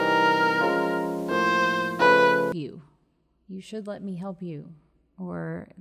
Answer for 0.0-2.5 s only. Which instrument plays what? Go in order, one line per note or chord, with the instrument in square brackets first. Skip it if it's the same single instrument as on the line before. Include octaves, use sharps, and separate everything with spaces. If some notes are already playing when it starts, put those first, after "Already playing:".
Already playing: [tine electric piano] C3 E3 G3 C4 D#4 [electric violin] A#4
[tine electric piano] F3 G#3 C#4 F4
[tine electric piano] A2 F3 A#3 [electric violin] C5
[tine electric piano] C#3 F3 A3 C#4 [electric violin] B4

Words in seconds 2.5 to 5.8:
you. You should let me help you. Or